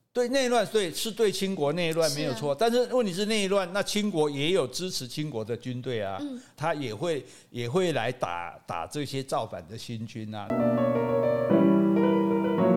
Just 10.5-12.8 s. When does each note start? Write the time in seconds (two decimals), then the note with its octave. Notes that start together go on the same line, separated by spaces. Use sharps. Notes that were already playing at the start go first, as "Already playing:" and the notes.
Already playing: B2 A#3 D4 E5
10.60 D5
10.77 C#5
10.95 A#4
11.09 C#5
11.23 D5
11.36 C#5
11.50 E3 G3 C#4 E4 B4
11.96 A#4
12.03 B4
12.31 A#4
12.44 B4
12.58 A#2 F#3 A#3 E4 C#5